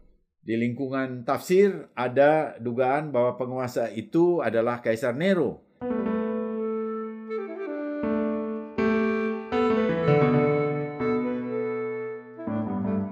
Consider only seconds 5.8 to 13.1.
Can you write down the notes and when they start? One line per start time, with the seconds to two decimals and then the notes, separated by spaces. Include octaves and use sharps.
5.81 B3 B4
5.90 A3
5.98 G3
6.06 A3
6.56 A4
7.29 A4
7.38 G4
7.48 E4
7.57 G4
7.67 D4
8.03 A3
8.78 A3 G4
9.52 B3 A4
9.70 A3
9.76 B4
9.89 E3
10.01 A4
10.07 D3
10.21 B2
10.34 D3
11.00 B2 A4
11.24 B4
11.49 A4
12.38 E4
12.47 A2 D4
12.66 G2 B3
12.84 G2 A3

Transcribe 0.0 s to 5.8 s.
di lingkungan tafsir ada dugaan bahwa penguasa itu adalah Kaisar Nero